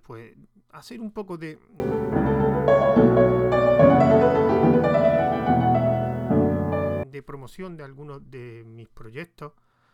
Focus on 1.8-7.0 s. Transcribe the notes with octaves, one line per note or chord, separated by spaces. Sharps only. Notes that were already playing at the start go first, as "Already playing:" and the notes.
Already playing: E1 D2 D3 F#3 C#4 G4 A4 B4
A4
C#2 C#3 G3
A4
A4
B4
C#5
C#5
B1 B2 F#3 A4
C#5
D5
D5
F#1 E2 C#3 G3 C#4 C#5
F#5
E5
A4
B4
A4
G4
E2 D3 G3 B3 G4
B4
D5
E5
E5
F#5
G5
E1 E2 B2 F#5
F#5
E5
F#2 D3 A3 D4
D5